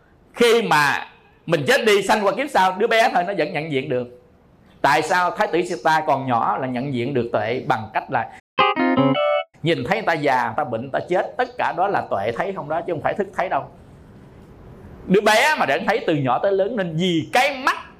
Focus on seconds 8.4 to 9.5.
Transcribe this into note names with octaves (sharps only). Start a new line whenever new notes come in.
G4 G#4 C5
C4 D#4 F4
C#3 C4 C#5
D5 E5 F#5